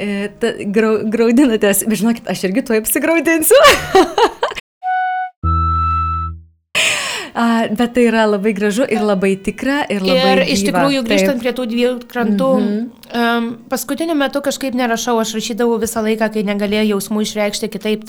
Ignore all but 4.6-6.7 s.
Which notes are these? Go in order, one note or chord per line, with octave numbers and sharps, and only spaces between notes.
F#5
E2 E6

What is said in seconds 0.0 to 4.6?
e, ta, grau, graudinatės, bet žinokit, aš irgi tuo apsigraudinsiu.